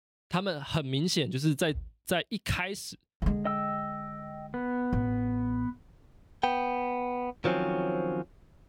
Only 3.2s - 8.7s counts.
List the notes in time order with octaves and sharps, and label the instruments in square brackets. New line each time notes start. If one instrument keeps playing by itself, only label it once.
[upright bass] D3 G#3
[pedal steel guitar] D#5 G5 E6
B3
[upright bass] A1
[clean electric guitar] B3 G5
D#3 F3 F#3 C4 C#4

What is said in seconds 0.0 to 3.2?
他们很明显就是在在一开始。